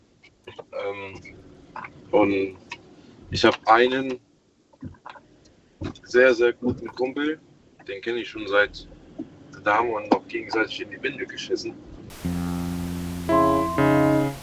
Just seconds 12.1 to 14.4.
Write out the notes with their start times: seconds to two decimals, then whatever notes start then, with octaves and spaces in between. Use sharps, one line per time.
12.25 F2
13.29 C#3 E4 E5 C6
13.78 C#3 D#4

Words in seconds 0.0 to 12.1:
Ähm, und ich habe einen sehr, sehr guten Kumpel, den kenne ich schon seit, da haben wir noch gegenseitig in die Winde geschissen.